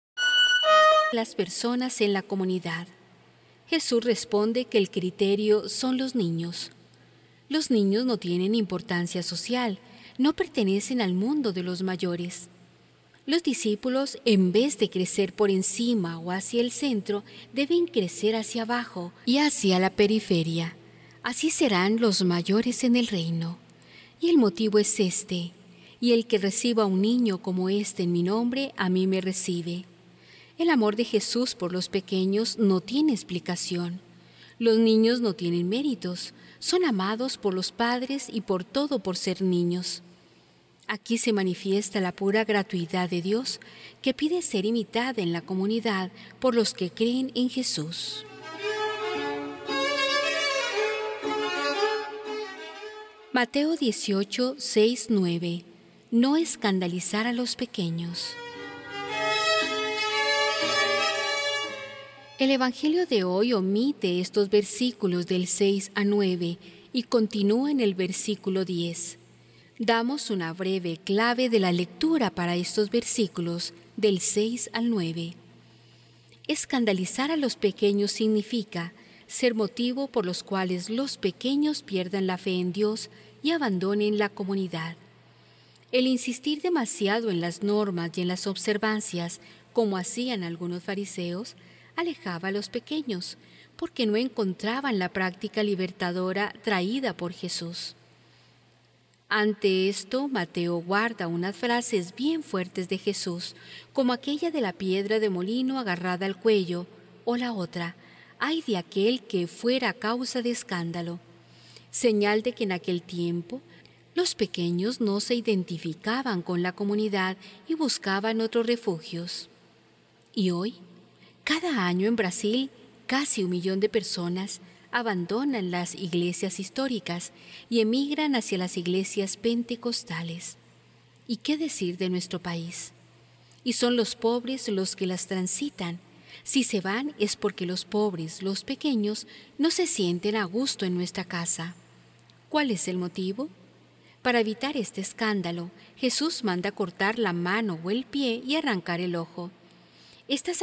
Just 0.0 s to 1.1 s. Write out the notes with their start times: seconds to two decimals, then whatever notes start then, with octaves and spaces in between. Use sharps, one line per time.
0.19 F#6
0.64 D#5